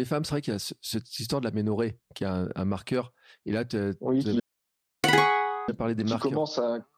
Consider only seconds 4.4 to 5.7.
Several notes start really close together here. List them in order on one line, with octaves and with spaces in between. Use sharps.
F#5 B5 G#4 C#6